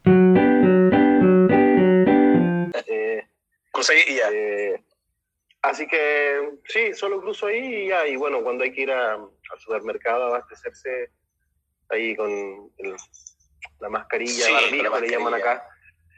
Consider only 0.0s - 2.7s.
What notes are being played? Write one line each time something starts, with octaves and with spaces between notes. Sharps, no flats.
F#3
B3 D4 G4
F#3
B3 D4 G4
F#3
B3 D4 G4
F#3
B3 D4 G4
F3